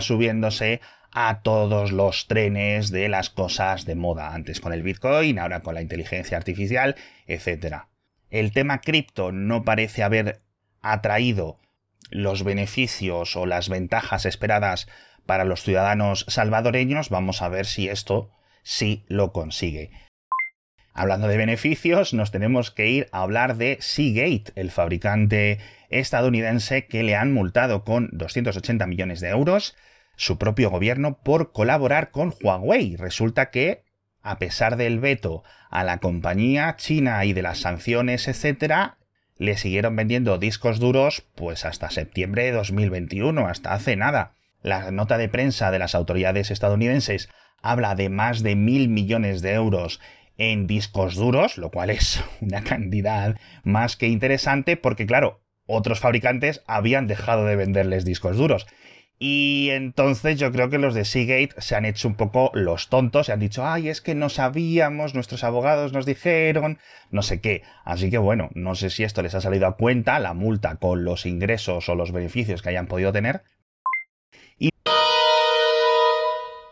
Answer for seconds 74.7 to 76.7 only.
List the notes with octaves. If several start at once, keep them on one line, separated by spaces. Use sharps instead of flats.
A#4 B4 D#5 A#5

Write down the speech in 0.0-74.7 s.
subiéndose a todos los trenes de las cosas de moda, antes con el Bitcoin, ahora con la inteligencia artificial, etc. El tema cripto no parece haber atraído los beneficios o las ventajas esperadas para los ciudadanos salvadoreños. Vamos a ver si esto sí lo consigue. Hablando de beneficios, nos tenemos que ir a hablar de Seagate, el fabricante estadounidense que le han multado con 280 millones de euros su propio gobierno por colaborar con Huawei. Resulta que, a pesar del veto a la compañía china y de las sanciones, etc., le siguieron vendiendo discos duros pues hasta septiembre de 2021, hasta hace nada. La nota de prensa de las autoridades estadounidenses habla de más de mil millones de euros en discos duros, lo cual es una cantidad más que interesante porque, claro, otros fabricantes habían dejado de venderles discos duros. Y entonces yo creo que los de Seagate se han hecho un poco los tontos, se han dicho, ay, es que no sabíamos, nuestros abogados nos dijeron, no sé qué. Así que bueno, no sé si esto les ha salido a cuenta, la multa con los ingresos o los beneficios que hayan podido tener. Y